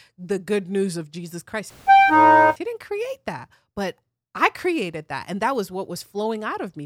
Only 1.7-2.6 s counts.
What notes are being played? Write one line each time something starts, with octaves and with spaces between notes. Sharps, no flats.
G5
A2 D#4